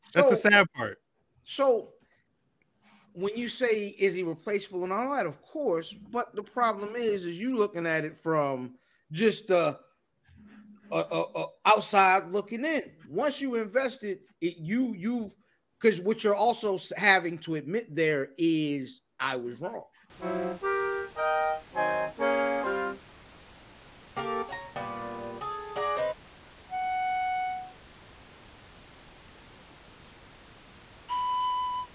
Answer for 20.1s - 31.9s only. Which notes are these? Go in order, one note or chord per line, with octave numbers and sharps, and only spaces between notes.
F3 F#3 E4
G4 A#4
A#4 D#5 G5
D#3 F#3 C4 D#4 G#5
A#3 C#4 G#4
G3 C4 F4
A#3 G4 A4 A#4
C#5 F#5 A#5
A#2 G3 B3
G#4 A4
G#4 D5 F#5 A#5
C4 D#4 B4
F#5
B5